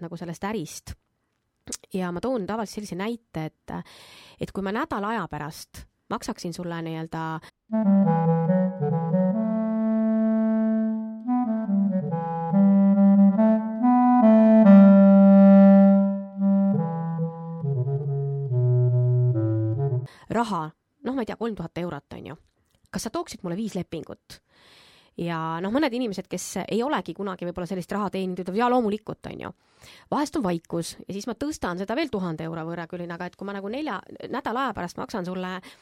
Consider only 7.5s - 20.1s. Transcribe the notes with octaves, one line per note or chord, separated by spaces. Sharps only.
A3
G3
E3
E3
F#3
D3
E3
F#3
A3
B3
A3
G3
F#3
D3
E3
G3
G3
G3
G3
A3
B3
A3
G3
G3
D3
E3
E3
C#3
B2
C#3
D3
C#3
B2
B2
A2
C#3
B2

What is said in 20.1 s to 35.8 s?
raha, noh, ma ei tea, kolm tuhat eurot, on ju, kas sa tooksid mulle viis lepingut? Ja noh, mõned inimesed, kes ei olegi kunagi võib-olla sellist raha teeninud, ütlevad jaa, loomulikult, on ju. vahest on vaikus. Ja siis ma tõstan seda veel tuhande euro võrra küll, aga et kui ma nagu nelja, nädala aja pärast maksan sulle